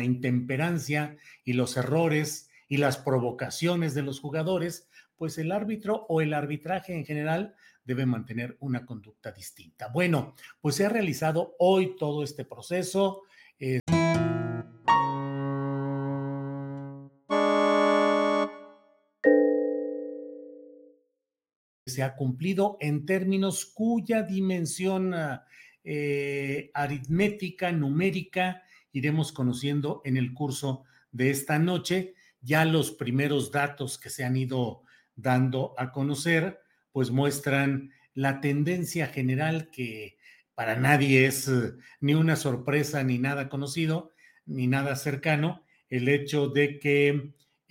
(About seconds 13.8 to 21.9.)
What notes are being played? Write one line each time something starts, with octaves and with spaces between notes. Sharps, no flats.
E3 E4
A#2
C#3 A#5 C#6
G#3 D4 C#6
D4 A4 B4 C5 D#5 A#6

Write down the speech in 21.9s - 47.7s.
se ha cumplido en términos cuya dimensión eh, aritmética, numérica, iremos conociendo en el curso de esta noche. Ya los primeros datos que se han ido dando a conocer, pues muestran la tendencia general que para nadie es eh, ni una sorpresa ni nada conocido, ni nada cercano, el hecho de que